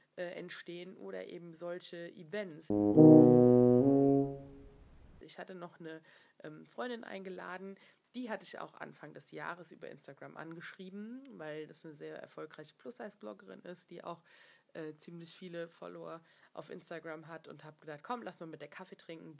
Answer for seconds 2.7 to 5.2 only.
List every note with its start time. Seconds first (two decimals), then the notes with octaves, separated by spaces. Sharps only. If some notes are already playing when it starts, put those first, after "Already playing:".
Already playing: G#2
2.95 B2 D#3
3.81 C#3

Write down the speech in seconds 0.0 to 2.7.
äh, entstehen oder eben solche Events.